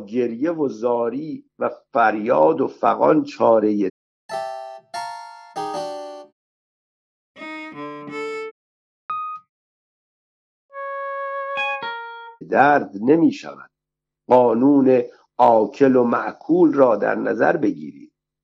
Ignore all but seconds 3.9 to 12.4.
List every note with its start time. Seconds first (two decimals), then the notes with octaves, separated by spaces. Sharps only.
4.30 G4 E5 A5
4.94 F5 A5 A#5 C#6
5.56 D#4 G4 G#4
5.74 D4 F#4 G4
7.37 D#4
7.75 D3
8.10 A4
9.10 D#6
10.72 C#5
11.57 G#5
11.83 A#4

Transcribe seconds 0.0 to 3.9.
گریه و زاری و فریاد و فقان چاره